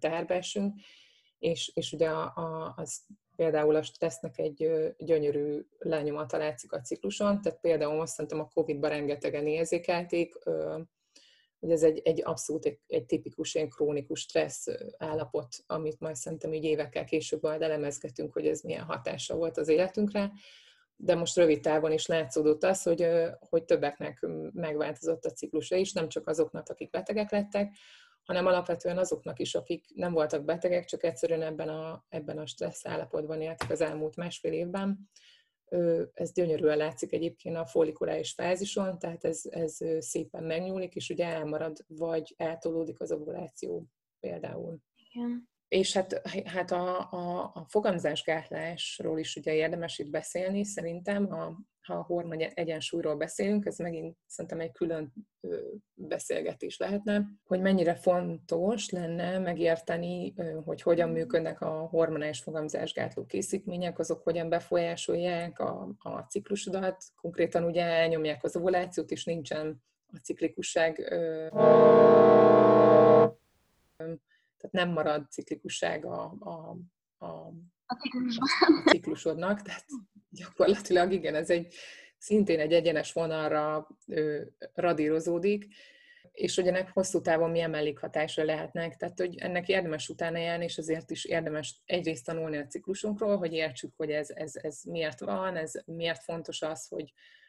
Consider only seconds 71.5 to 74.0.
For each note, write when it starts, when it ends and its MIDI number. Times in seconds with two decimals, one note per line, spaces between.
71.53 73.24 47
71.53 73.24 51
71.53 73.24 56
71.53 73.24 57